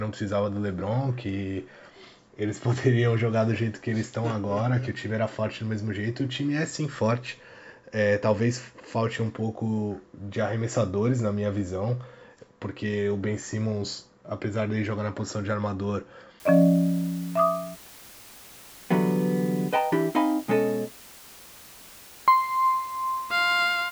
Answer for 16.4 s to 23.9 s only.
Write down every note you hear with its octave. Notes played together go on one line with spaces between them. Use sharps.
F3 C#4 D5 D#5
E5 D6 D#6
D3 E3 F#3 G3 B3
B4 D#5 G5 A5 A#5
E3 D4 E4 G4
C4 D#4 D#5 F5 G#5 B5
B2 G#3 C#4 A4 D#5
C6
F5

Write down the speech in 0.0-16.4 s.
não precisava do LeBron, que eles poderiam jogar do jeito que eles estão agora, que o time era forte do mesmo jeito. O time é sim forte. É, talvez falte um pouco de arremessadores na minha visão, porque o Ben Simmons, apesar de jogar na posição de armador,